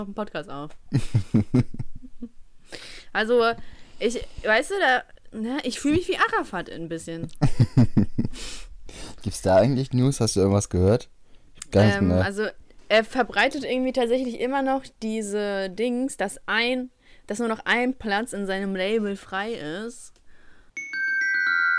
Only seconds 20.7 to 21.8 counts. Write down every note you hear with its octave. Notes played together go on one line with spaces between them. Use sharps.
C#7
G6
G6
B6
F#6
F6
F#6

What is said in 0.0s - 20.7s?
einen Podcast auf. Also, ich, weißt du, da, ne, ich fühle mich wie Arafat ein bisschen. Gibt's da eigentlich News? Hast du irgendwas gehört? Gar nicht ähm, mehr. Also, er verbreitet irgendwie tatsächlich immer noch diese Dings, dass ein, dass nur noch ein Platz in seinem Label frei ist.